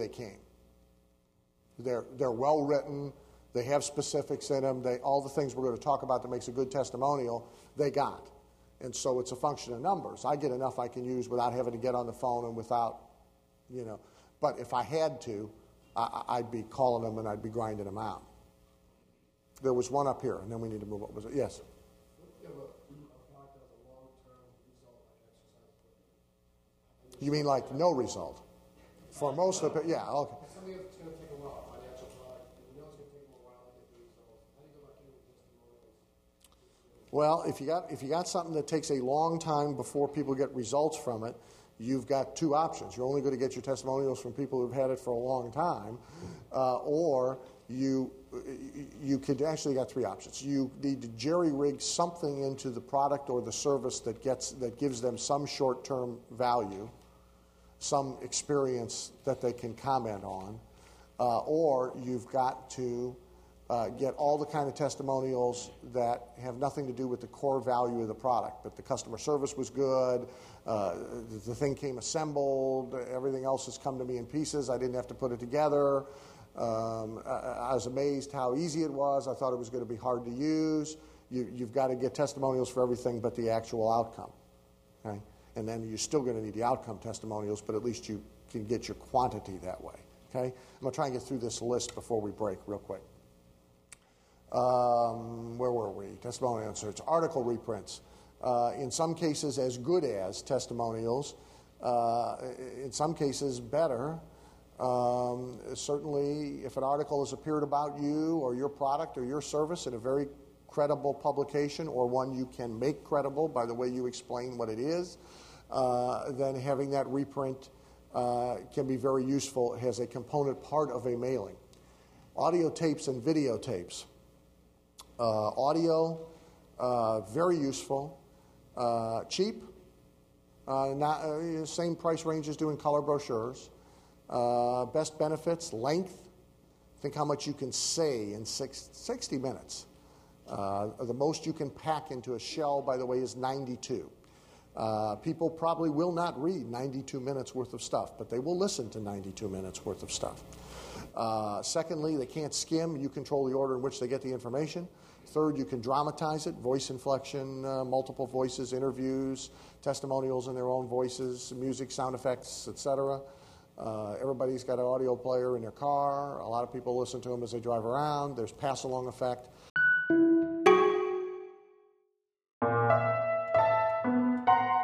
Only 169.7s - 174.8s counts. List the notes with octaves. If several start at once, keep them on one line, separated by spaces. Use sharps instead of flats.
F#6
E4
F#4 G#4 G5 C#6
A#2
E5
E5 A5
B3
F#5 A#5 C6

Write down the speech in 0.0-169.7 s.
they came. They're, they're well written. They have specifics in them. They, all the things we're going to talk about that makes a good testimonial, they got. And so it's a function of numbers. I get enough I can use without having to get on the phone and without, you know. But if I had to, I, I'd be calling them and I'd be grinding them out. There was one up here, and then we need to move. What was it? Yes. If a, a product has a long-term result like exercise equipment, You mean like no result? For most of it, yeah. Okay. something that's going to take a while, financial product, and you know it's going to take a while to get the results. How do you go about getting testimonials? Well, if you got if you got something that takes a long time before people get results from it, you've got two options. You're only going to get your testimonials from people who've had it for a long time, uh, or you you could actually got three options. You need to jerry rig something into the product or the service that gets that gives them some short term value, some experience that they can comment on, uh, or you've got to uh, get all the kind of testimonials that have nothing to do with the core value of the product. But the customer service was good, uh, the thing came assembled, everything else has come to me in pieces. I didn't have to put it together. Um, I, I was amazed how easy it was. I thought it was going to be hard to use. You, you've got to get testimonials for everything but the actual outcome. Okay? And then you're still going to need the outcome testimonials, but at least you can get your quantity that way. Okay? I'm going to try and get through this list before we break, real quick. Um, where were we? Testimonial inserts, article reprints. Uh, in some cases, as good as testimonials. Uh, in some cases, better. Um, certainly, if an article has appeared about you or your product or your service in a very credible publication or one you can make credible by the way you explain what it is, then having that reprint uh, can be very useful as a component part of a mailing. Audio tapes and videotapes. Uh, audio, uh, very useful. Uh, cheap, uh, not, same price range as doing color brochures. best benefits, length. Think how much you can say in six, 60 minutes. the most you can pack into a shell, by the way, is 92. Uh, people probably will not read 92 minutes worth of stuff, but they will listen to 92 minutes worth of stuff. Uh, secondly, they can't skim. You control the order in which they get the information. Third, you can dramatize it voice inflection, uh, multiple voices, interviews, testimonials in their own voices, music, sound effects, etc. Uh, everybody's got an audio player in their car. A lot of people listen to them as they drive around. There's pass along effect.